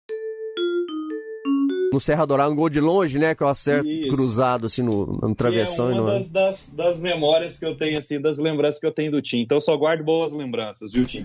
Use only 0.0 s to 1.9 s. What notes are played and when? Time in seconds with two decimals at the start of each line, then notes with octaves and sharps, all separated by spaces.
0.09 A4
0.57 F4
0.88 D#4
1.10 A4
1.45 C#4
1.69 F#4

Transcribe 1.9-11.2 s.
No Serra Dourada, um gol de longe, né? Que eu acerto Isso. cruzado assim no, no travessão. Que e é no... uma das, das, das memórias que eu tenho, assim, das lembranças que eu tenho do Tim. Então eu só guardo boas lembranças, viu, Tim?